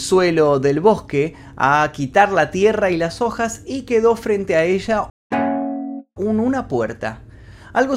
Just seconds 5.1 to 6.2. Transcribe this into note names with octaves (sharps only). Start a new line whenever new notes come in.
A#3 C#4 C#5 E5 F#5 G#5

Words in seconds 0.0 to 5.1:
suelo del bosque, a quitar la tierra y las hojas y quedó frente a ella